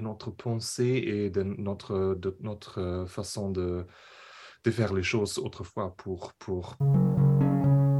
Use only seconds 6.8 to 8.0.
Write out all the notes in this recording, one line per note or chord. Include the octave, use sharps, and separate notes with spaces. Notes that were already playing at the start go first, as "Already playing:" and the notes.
Already playing: C#3
F#3
C#3
C#4
C#3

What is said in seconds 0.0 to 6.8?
notre pensée et de notre, de notre façon de, de faire les choses autrefois pour, pour,